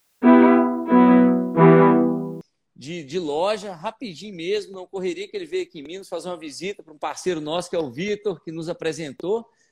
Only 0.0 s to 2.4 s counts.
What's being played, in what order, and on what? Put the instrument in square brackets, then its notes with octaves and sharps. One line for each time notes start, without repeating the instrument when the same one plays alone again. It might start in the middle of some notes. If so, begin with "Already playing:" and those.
[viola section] B3 E4 G4
F#3 B3 E4
E3 G3 B3